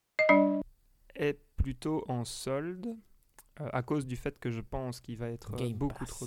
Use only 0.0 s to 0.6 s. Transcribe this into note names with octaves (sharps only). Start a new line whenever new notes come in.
D#5
G3 D4 D5